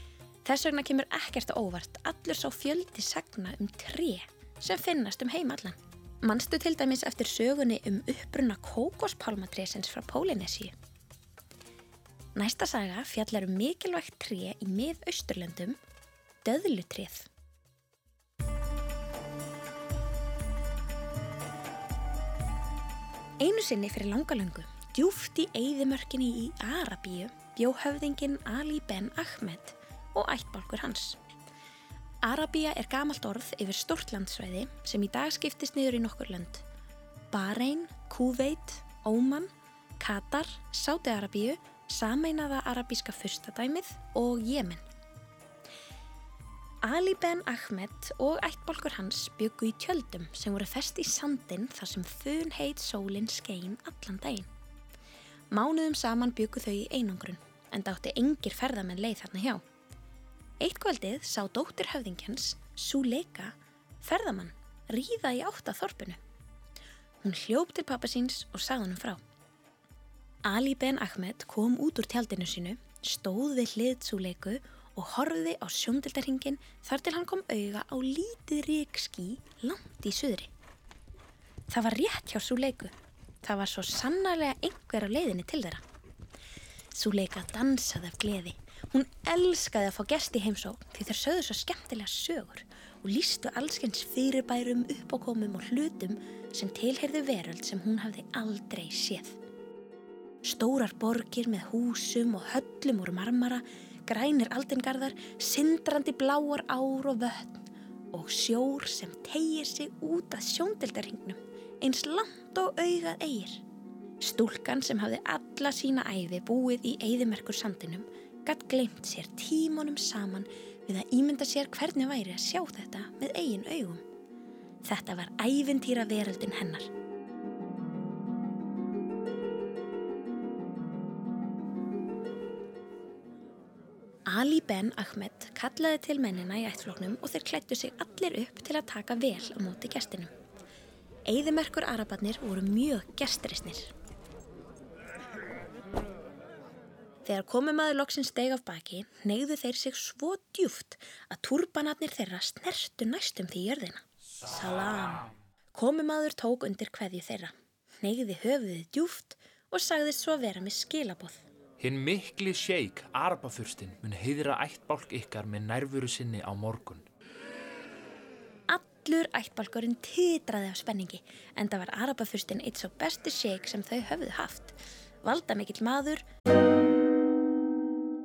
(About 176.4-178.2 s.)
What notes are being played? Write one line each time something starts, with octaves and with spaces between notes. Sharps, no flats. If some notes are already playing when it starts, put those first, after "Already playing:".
B3 C4 D#4 F#4 D#5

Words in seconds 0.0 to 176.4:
Þess vegna kemur ekkert óvart allur sá fjöldi sagna um tré sem finnast um heimallan. Manstu til dæmis eftir sögunni um uppbrunna kókospálmatrésins frá Pólinesíu. Næsta saga fjallar um mikilvægt tré í mið-austurlöndum, döðlutrið. Einu sinni fyrir langalöngu, djúft í eigðimörkinni í Arabíu, bjó höfðingin Ali Ben Ahmed og ættbálkur hans. Arabía er gamalt orð yfir stort landsvæði sem í dag skiptist niður í nokkur lönd. Bahrein, Kuveit, Óman, Katar, Sáti-Arabíu, sameinaða arabíska fyrstadæmið og Jemen. Ali Ben Ahmed og ættbólkur hans byggu í tjöldum sem voru fest í sandin þar sem þun heit sólinn skein allan daginn. Mánuðum saman byggu þau í einangrun en dátti engir ferðamenn leið þarna hjá. Eitt kvöldið sá dóttir höfðingjans, Suleika, ferðamann ríða í áttaþorpinu. Hún hljóp til pappa síns og sagði hann frá. Ali Ben Ahmed kom út úr tjaldinu sínu, stóð við hlið Suleiku og horfiði á sjóndildarhingin þar til hann kom auga á lítið ríkskí langt í suðri. Það var rétt hjá Suleiku. Það var svo sannarlega einhver á leiðinni til þeirra. Suleika dansaði af gleði. Hún elskaði að fá gesti heimsó því þeir sögðu svo skemmtilega sögur og lístu allskens fyrirbærum, uppákomum og hlutum sem tilheyrðu veröld sem hún hafði aldrei séð. Stórar borgir með húsum og höllum úr marmara, grænir aldingarðar, sindrandi bláar ár og vötn og sjór sem tegir sig út að sjóndildarhingnum, eins langt og augað eigir. Stúlkan sem hafði alla sína æfi búið í eigðimerkur sandinum gatt glemt sér tímonum saman við að ímynda sér hvernig væri að sjá þetta með eigin augum. Þetta var ævintýra veröldin hennar. Ali Ben Ahmed kallaði til mennina í ættfloknum og þeir klættu sig allir upp til að taka vel á móti gestinum. Eðimerkur arabarnir voru mjög gestrisnir. Þegar komumadur loksinn steg af baki, neyðu þeir sig svo djúft að turbanarnir þeirra snertu næstum því jörðina. Salam! Komumadur tók undir hverju þeirra, neyði höfuðið djúft og sagðist svo vera með skilabóð. Hinn mikli sheik, Arabafurstinn, mun heiðra ættbálk ykkar með nærvöru sinni á morgun. Allur ættbálkurinn titraði af spenningi en það var Arabafurstinn eitt svo besti sheik sem þau höfðu haft. Valda mikill maður